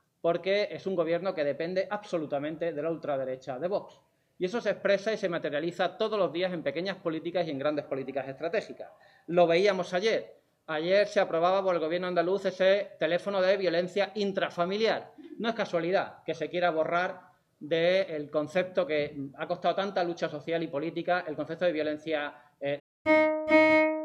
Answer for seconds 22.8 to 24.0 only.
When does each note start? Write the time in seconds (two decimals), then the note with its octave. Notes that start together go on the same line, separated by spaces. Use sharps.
23.06 D#4
23.48 D#4